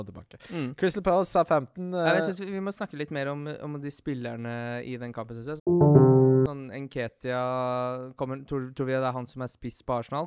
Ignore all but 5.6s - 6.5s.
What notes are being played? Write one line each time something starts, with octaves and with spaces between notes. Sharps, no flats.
F3
D3
C3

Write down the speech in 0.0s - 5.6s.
og tilbake. Crystal Palace, er Nei, men eh, jeg synes vi- Vi må snakke litt mer om, om de spillerne i den kampen, syns jeg.